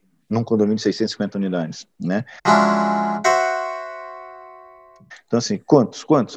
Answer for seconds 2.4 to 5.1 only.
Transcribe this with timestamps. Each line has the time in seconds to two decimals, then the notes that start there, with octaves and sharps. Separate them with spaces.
2.45 F3 F#3 G#3 C#4 D4 E4
3.24 F#4 C5 E5 F#5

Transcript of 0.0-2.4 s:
Num condomínio de 650 unidades, né?